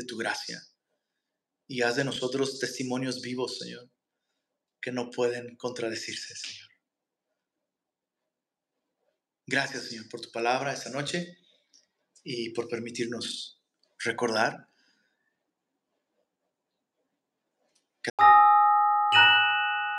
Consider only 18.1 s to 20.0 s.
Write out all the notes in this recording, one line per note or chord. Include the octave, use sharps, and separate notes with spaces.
G#5 D#6 E6 A#6
A#5 F#6 A#6 D#7 E7 F#7